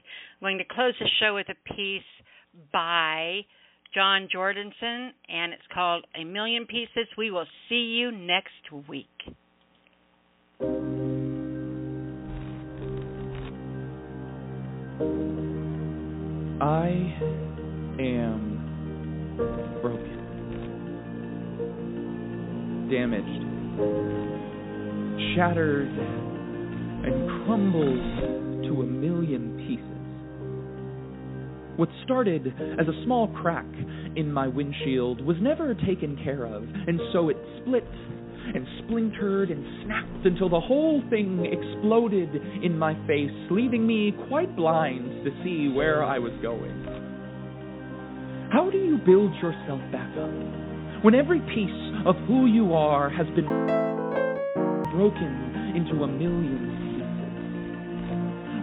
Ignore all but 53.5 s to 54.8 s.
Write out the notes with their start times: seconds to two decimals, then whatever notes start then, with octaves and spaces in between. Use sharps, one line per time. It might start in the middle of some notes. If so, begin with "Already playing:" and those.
Already playing: E3 A3 C4
53.68 E5
53.97 B4
54.11 C#5
54.16 C5
54.35 C#5
54.55 D#3 F#3 A#3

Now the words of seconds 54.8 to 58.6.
broken into a million pieces?